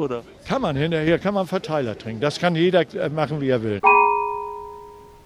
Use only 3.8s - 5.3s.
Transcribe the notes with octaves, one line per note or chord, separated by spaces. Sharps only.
G#4 G5 A#5 B5 D#7